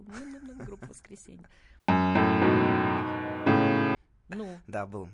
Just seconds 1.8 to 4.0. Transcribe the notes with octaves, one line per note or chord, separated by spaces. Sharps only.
F#2
F#2 A2
G#2 B2
A2 C#3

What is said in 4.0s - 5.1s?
Ну, Да, был,